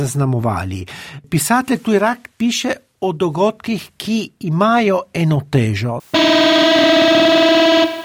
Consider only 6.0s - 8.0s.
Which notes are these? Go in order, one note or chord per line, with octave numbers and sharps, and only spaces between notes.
D#4 E4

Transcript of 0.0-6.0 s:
zaznamovali. Pisatelj tu rak piše o dogodkih, ki imajo eno težo.